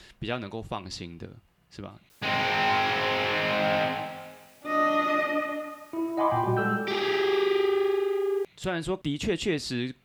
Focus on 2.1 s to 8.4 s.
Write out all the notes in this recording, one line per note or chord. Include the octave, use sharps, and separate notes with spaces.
G#3 C4
D4 D#5
E4
D#5 F#5 G#5 B5 C6 D6
A#2 G5
G3 F#4
G#3 A4 E6 G6
G4 G#4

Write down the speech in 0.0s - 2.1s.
比较能够放心的，是吧？